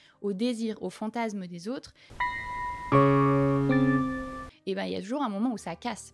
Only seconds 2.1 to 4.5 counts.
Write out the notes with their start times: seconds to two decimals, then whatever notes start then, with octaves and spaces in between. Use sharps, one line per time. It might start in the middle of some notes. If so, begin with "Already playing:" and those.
2.20 B5 A#6 C7
2.92 C#3 C#5 C#6 D6
3.69 C4 D6 A6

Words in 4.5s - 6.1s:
et eh ben, il y a toujours un moment où ça casse.